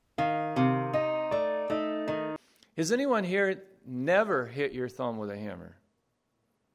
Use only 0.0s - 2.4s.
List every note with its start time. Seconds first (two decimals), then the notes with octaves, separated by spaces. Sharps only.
0.18 D#3 F5
0.56 C3 F5
0.93 D#4 D#5
1.31 A3 D5
1.70 A3 D#4
2.07 D#3 D#4